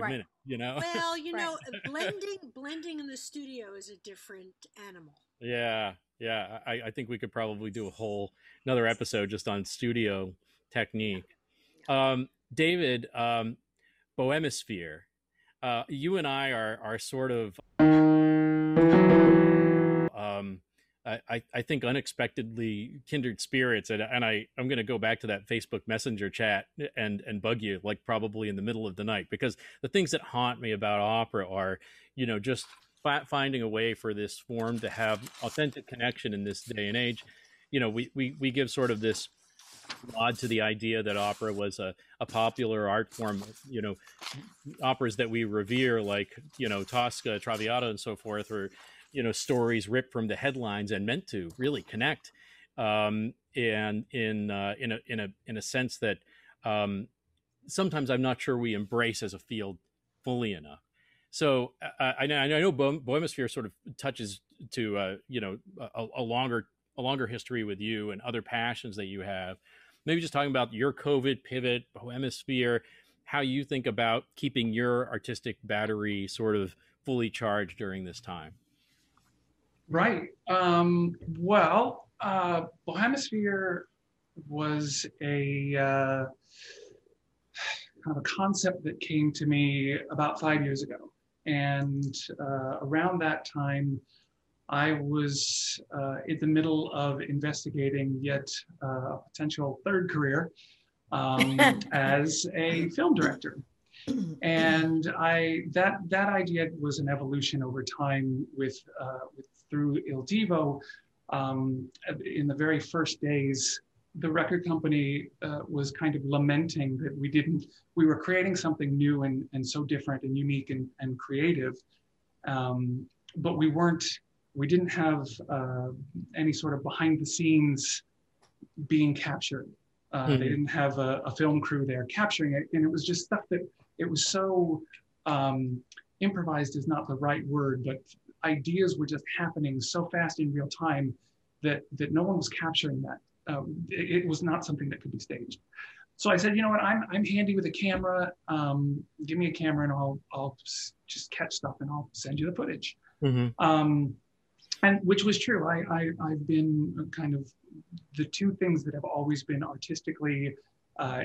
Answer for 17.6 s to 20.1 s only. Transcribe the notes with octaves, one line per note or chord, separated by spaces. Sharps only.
D#3
E3
F#3
E3
E3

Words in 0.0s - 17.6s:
right. minutes. You know. Well, you right. know, blending blending in the studio is a different animal. Yeah, yeah. I, I think we could probably do a whole another episode just on studio technique. Um, David, um, Bohemisphere, uh, you and I are are sort of